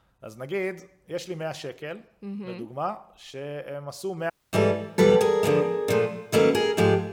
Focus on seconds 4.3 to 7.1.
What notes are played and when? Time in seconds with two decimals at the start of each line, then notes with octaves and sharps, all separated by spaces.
4.53 G#2 E3 G3 A4 B4
4.98 E2 B2 G3 A4 B4
5.21 G#4 A#4
5.43 D3 F3 G#3 B3
5.88 A#2 F3 A3
6.32 D#3 F#3 A#3 C#4 A4 B4
6.55 G#4 A#4
6.77 G#2 F3 G#3 G4 A4